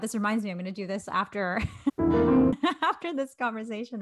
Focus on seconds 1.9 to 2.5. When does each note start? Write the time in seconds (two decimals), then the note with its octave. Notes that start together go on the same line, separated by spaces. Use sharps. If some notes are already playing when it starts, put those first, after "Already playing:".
1.98 F1 E2 D3 E4
2.13 A#3
2.28 C4